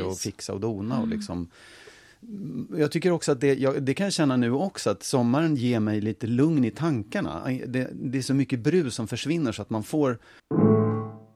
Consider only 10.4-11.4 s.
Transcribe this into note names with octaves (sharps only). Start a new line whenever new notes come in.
A2 D3 E3 G#3 A3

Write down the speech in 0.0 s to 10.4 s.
Mm. och fixa och dona. Och liksom, jag tycker också att det, jag, det kan jag känna nu också, att sommaren ger mig lite lugn i tankarna. Det, det är så mycket brus som försvinner så att man får,